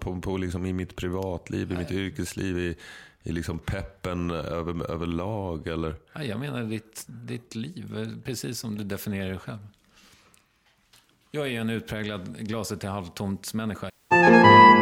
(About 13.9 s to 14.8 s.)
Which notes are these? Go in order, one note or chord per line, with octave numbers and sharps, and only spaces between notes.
F3 A5
G#5
A#3
G#5
G#2 B5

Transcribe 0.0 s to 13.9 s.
På, på liksom i mitt privatliv, i mitt yrkesliv, i, i liksom peppen över, överlag eller? Nej, jag menar ditt, ditt liv, precis som du definierar det själv. Jag är en utpräglad glaset till halvtomt människa.